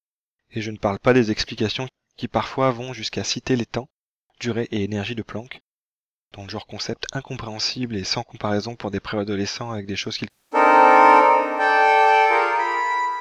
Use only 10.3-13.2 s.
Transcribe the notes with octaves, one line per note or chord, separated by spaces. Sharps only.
C4 D4 D#4 A4 A#4
A4 D5 G5
F4 G#4 A#4
B5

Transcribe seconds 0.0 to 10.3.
Et je ne parle pas des explications qui parfois vont jusqu'à citer les temps, durée et énergie de Planck, dont le genre concept incompréhensible et sans comparaison pour des préadolescents avec des choses qu'ils